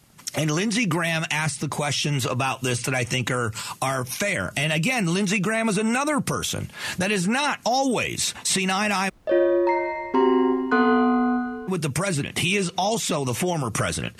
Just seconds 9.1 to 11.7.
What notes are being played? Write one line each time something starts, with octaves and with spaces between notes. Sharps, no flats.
F4 C#5 D#5
A#5 C7
C4 F#4 G4 A#5 C6
B3 A4 F#5 C6 D#6 F#6